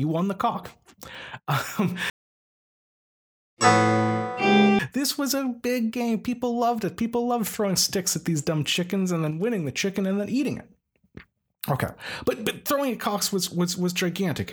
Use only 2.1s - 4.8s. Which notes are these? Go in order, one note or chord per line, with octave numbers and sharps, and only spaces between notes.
A2 F3 B3 A4 C#5
F#1 C#2 G#3 G4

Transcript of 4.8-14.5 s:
this was a big game. People loved it. People loved throwing sticks at these dumb chickens and then winning the chicken and then eating it. Okay, but but throwing at cocks was was was gigantic.